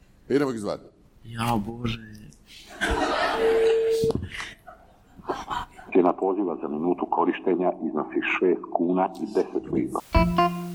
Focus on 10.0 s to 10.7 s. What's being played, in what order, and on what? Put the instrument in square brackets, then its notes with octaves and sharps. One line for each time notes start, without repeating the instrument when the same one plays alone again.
[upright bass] F3 [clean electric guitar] E4
[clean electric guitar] F4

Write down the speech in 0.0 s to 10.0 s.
Idemo ih zvati. Ja, bože. Cijena poziva za minutu korištenja iznosi 6 kuna i 10 lipa.